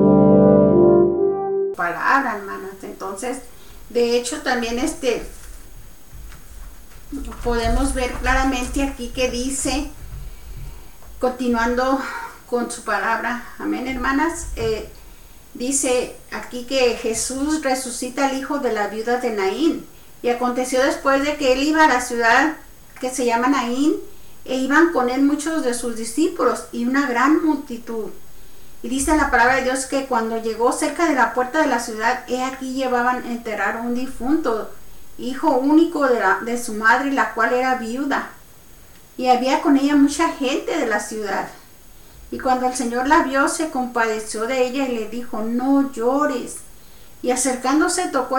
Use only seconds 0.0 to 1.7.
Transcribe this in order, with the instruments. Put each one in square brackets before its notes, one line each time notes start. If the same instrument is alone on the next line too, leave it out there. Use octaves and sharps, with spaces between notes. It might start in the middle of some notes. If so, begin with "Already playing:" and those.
Already playing: [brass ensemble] D2 C3 G3
[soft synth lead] B4
F4
G4